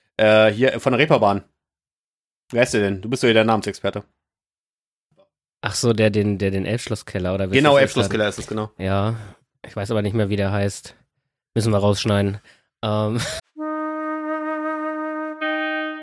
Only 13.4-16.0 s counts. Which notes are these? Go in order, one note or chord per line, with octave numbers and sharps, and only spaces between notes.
D#4
D#4 G5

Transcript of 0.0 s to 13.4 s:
Äh, hier von der Reeperbahn. Wer ist der denn? Du bist doch hier der Namensexperte. Ach so, der den, der den Elfschlosskeller oder Genau, Elfschlosskeller ist es, genau. Ja, ich weiß aber nicht mehr, wie der heißt. Müssen wir rausschneiden. Ähm,